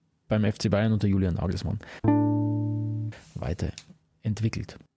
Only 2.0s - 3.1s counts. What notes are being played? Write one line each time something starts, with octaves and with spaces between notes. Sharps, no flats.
A2 D4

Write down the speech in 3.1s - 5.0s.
weiterentwickelt.